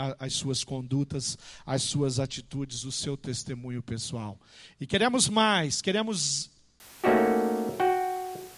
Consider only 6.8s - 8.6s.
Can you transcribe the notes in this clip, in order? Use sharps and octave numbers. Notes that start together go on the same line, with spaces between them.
A3 A#3 C#4 D#4 F#4 G4
F#4 F#5 G5